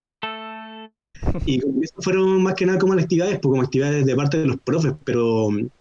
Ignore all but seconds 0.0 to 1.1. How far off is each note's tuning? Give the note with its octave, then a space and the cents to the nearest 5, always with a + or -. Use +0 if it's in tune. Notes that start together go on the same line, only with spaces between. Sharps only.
A3 +5 A4 +0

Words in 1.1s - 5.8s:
y eso fueron más que nada como las actividades, pues como actividades de parte de los profes, pero